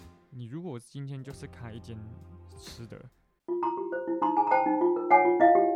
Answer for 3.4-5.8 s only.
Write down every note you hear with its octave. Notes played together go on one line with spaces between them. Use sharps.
F4
E4 A#5 C6
G4
C5
E4
D#4 A#5 C6
G#4 G#5 A#5
A#5
C5 G5 A5
D#4
F4
A#4
C#5 F#5 G#5
F4
E4 D#5 F5
G4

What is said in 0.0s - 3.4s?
你如果今天就是开一间吃的，